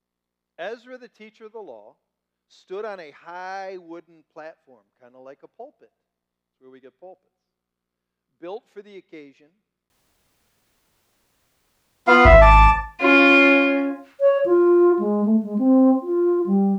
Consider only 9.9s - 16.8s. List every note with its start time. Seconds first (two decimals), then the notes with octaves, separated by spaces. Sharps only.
12.07 B3 F4 F5
12.25 G#1 E5
12.41 A5 D6
13.01 C#4 F4
14.21 C#5
14.46 F4
14.99 G#3
15.26 A3
15.43 G#3
15.59 C4
16.03 F4
16.46 G3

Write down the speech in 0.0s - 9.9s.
Ezra, the teacher of the law, stood on a high wooden platform, kind of like a pulpit. That's where we get pulpits. Built for the occasion